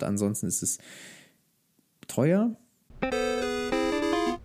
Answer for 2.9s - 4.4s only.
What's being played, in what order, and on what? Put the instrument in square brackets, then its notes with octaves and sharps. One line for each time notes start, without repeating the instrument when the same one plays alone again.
[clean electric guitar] C4
[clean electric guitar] B3 [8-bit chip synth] A4 C5
[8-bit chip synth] C5
G#4 B4
[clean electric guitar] C4 [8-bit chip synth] E4 G#4
[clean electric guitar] D4
[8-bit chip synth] E4 G#4
[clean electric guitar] F4
[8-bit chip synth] B3